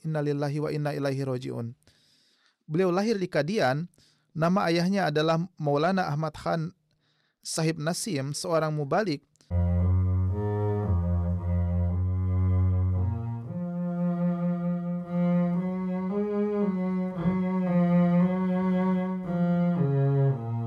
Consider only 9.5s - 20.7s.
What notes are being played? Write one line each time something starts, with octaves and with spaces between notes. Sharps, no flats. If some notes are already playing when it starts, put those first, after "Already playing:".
Already playing: F2
F#2
G#2
F2
F2
F#2
A#2
F3
F3
F#3
G#3
F#3
F#3
F3
F#3
F3
C#3
A#2